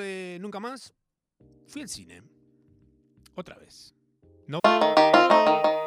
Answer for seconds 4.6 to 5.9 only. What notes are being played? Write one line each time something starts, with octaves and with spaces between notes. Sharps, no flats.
A3 F4
D#3
D#3 G4
C4 F4
A3 D#4
D#3
D#3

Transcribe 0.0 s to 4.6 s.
de nunca más, fui al cine. Otra vez. No